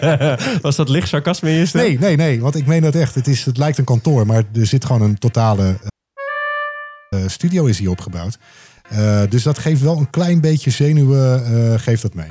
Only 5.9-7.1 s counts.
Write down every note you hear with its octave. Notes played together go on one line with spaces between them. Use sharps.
C#5
D5